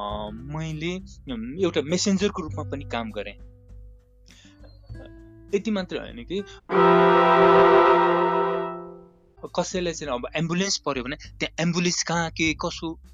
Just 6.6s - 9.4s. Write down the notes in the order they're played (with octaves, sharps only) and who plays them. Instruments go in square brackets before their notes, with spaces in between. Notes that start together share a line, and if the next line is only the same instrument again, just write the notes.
[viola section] F3 G4 B4 E5 A#5